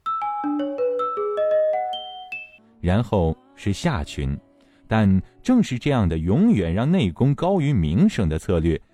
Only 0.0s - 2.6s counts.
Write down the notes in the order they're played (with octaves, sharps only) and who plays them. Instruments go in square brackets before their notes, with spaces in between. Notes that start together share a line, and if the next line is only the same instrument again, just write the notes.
[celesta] E6
G#5
D4
C#5
B4
E6
G#4
D#5
D#5
F#5
G7
E7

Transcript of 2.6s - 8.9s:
然后是下群。但正是这样的永远让内功高于名声的策略。